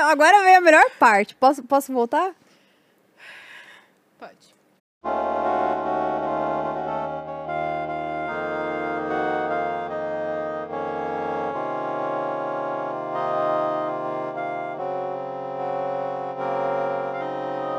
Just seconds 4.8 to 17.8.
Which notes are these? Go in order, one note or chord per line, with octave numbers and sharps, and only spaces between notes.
D#2 D#3 A3 C#4 F4
F#4
F4
F#4
F#4
F4
F4
F#4
A3 A4
C#4 C#5
F4 F5
F4 F5
F2 D#3 A#3 D#4
F#4 F#5
F4 F5
D#4 D#5
C#4 C#5
C3 D#3 A#3 F4
D#4 D#5
F4 F5
C#3 F#3 C4 F#4
F#4
A#3 A#4
F5
D#4 D#5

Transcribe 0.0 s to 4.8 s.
Agora veio a melhor parte. Posso, posso voltar? Pode.